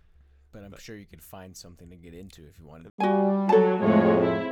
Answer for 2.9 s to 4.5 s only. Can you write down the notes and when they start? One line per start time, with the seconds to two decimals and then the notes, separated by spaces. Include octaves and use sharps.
3.00 G3 F#4 G#5
3.49 F#3 F#4 A4 A5
3.82 F2 A2 G#3 A3 C#5
4.17 C4 E4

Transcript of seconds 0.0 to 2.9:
But I'm but- sure you could find something to get into if you wanted I